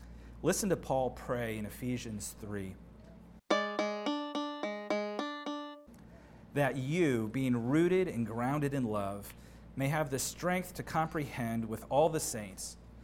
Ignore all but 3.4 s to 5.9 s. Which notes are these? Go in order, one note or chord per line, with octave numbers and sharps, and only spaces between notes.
G#3 D5
G#3
D4
D4
G#3
G#3
D4
D4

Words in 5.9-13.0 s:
that you, being rooted and grounded in love, may have the strength to comprehend with all the saints